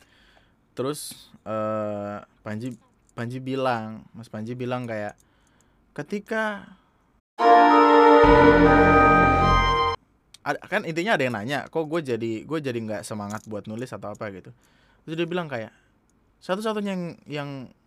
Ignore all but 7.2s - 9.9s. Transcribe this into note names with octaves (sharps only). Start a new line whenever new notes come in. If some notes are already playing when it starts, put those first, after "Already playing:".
A#3 D4 E4 F4 A#4
G#4 A4
F1 B4 B5
D#5 G5
A#4 C6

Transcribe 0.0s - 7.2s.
Terus eh, Panji Panji bilang Mas Panji bilang kayak ketika